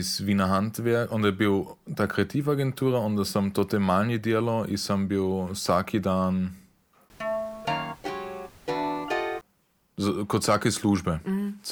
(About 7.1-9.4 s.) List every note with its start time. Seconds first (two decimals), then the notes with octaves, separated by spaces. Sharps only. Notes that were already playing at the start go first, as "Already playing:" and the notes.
7.20 A3
7.67 F#2 D#3 A#3 C#5 F5 A#5
8.04 F#3 G#3 F#4 G4 C#5
8.68 E2 D4 F#4 B4
9.10 F4 G4 A4 D#5 F#5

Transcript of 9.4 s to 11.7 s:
z- kod vsake službe mm.